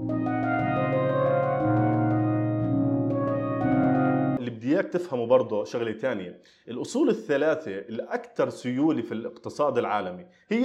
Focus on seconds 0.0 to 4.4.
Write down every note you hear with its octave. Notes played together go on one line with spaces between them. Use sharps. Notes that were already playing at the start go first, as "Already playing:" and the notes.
Already playing: A#2 F3 C4 D#4
D#5
F#5
F5
C#3 F3 G#3 D#5
C5
C5
C#5
F5
F#5
A#2 G#3 D#4 F5
F#5
F5
D#5
C3 F3 G#3 C#4
C#5
D#5
C#3 F3 G#3 C4 D#4 F#5
F5
D#5
F5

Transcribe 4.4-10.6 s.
اللي بدي إياك تفهمه برضه شغلة ثانية الأصول الثلاثة الأكثر سيولة في الاقتصاد العالمي هي